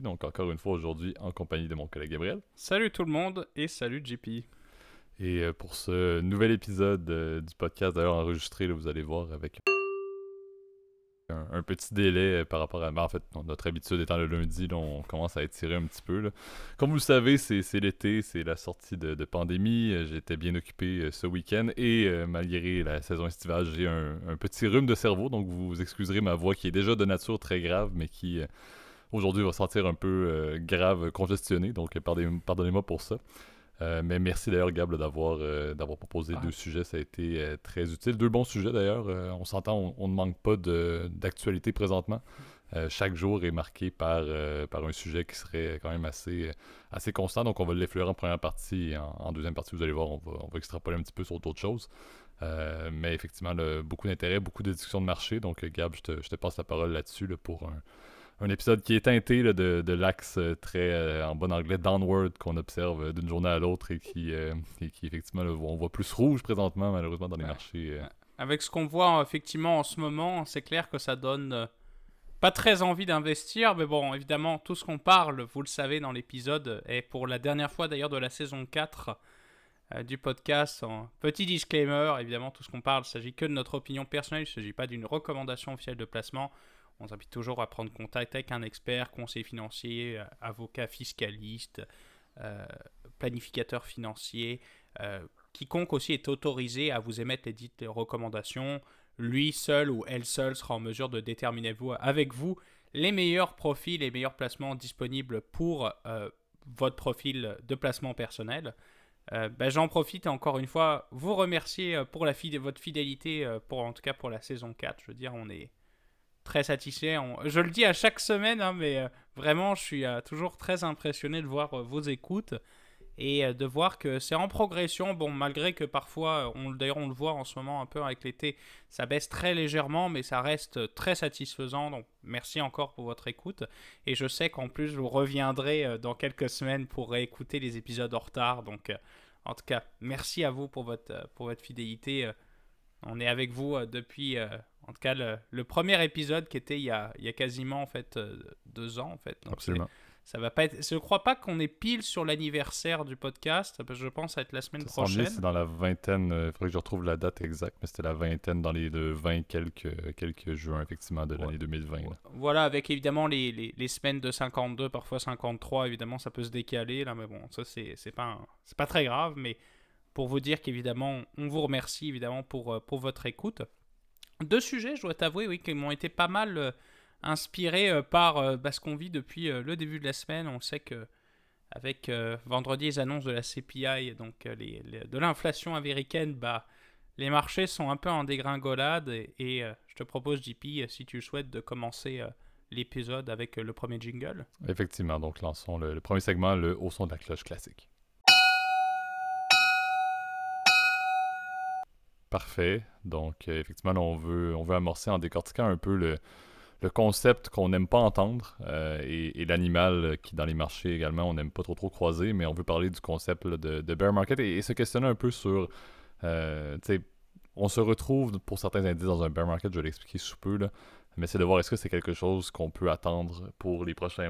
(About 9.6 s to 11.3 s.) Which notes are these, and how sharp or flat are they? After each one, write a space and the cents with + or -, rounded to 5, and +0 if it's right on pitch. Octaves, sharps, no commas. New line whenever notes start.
G4 +0